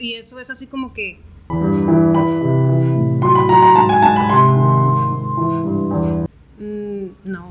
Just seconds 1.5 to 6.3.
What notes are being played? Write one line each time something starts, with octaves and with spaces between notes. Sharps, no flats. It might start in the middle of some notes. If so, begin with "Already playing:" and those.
Already playing: E2 B5
G2
E3
E3 B5
C3
E3
A2
F#3 C6
B5
F#3 A#5
A#5
G#2 A5
G#5
G#2 A5
B5
C3 C6
D#3
G#2
G#2
E3
G2
E2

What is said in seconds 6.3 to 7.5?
mm, no,